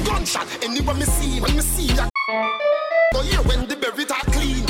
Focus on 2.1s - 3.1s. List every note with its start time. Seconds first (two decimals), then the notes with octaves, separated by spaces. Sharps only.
2.15 C#6
2.28 A3
2.43 D6
2.60 D5
2.72 D#5
2.91 E5